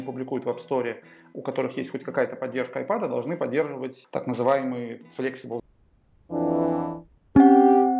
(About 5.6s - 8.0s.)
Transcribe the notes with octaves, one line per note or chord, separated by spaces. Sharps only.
F2 E3 D4
C4 C#4 G4 F#5